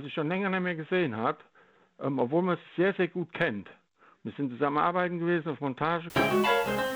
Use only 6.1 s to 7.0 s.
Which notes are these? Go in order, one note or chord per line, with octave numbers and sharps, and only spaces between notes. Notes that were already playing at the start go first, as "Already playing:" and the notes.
C#3 E3 G#3 C4 G5
G#3 F#4
A#4 C#5 E5 F5 A5 B5
C2 G#3 C4 C5
C4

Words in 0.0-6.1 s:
sich schon länger nicht mehr gesehen hat, ähm, obwohl man es sehr, sehr gut kennt. Wir sind zusammen arbeiten gewesen, auf Montage